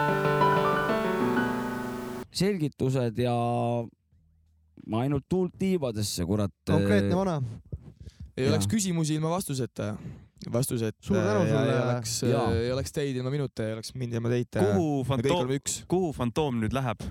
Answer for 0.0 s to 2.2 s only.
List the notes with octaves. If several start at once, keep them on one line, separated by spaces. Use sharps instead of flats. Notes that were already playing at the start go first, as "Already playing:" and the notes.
Already playing: D3 A5
G3
D3
G3 B5
D3 F#6
D6
G3 F#6
A3
F#3
B2
B2 F#6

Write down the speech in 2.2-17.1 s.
selgitused ja ma ainult tuult tiibadesse, kurat. konkreetne vana. ei Jaa. oleks küsimusi ilma vastuseta. vastused. Suur tänu sulle. ei oleks, Jaa. ei oleks teid ilma minuta, ei oleks mind ilma teid. kuhu me kõik fantoom kuhu fantoom nüüd läheb?